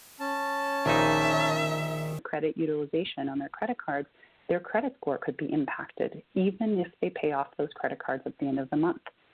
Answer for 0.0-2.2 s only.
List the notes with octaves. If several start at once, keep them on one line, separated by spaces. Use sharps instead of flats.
C#4 A5
A#1 A#2 D#3 D#4 E5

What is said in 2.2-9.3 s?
credit utilization on their credit cards, their credit score could be impacted, even if they pay off those credit cards at the end of the month.